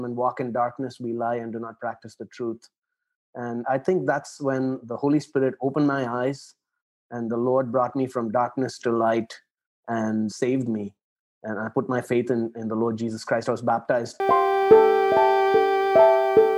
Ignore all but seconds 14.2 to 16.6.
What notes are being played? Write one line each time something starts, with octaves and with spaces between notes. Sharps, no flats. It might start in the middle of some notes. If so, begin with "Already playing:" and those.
Already playing: G4
F5 C6
A4
E5 A5
A4
E5 A5
A4